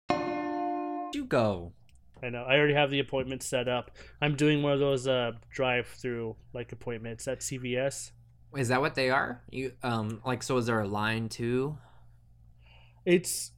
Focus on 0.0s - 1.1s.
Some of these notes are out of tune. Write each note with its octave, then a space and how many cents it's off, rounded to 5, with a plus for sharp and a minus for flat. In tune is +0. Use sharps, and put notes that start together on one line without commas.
D4 +25 F4 +20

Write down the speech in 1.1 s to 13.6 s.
you go! I know. I already have the appointment set up. I'm doing one of those uh, drive-through like appointments at CVS. Is that what they are? You um like so? Is there a line too? It's